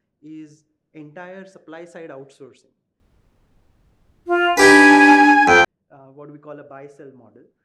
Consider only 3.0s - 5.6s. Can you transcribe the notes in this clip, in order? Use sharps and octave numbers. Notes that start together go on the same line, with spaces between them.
F4
D4 D#4 G4 B4 G#5
F2 G5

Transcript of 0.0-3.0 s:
is entire supply side outsourcing